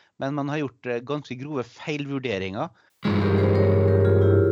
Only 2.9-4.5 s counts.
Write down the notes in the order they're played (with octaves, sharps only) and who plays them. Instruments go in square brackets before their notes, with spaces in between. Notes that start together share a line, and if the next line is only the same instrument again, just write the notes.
[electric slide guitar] G2 E3 G#3 [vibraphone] F4 G#4
[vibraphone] G4 A#4
G#4 C5
A#4 C#5
G4 A#4
F4 G#4
E4 G4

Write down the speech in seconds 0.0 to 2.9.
Men man har gjort eh, ganske grove feilvurderinger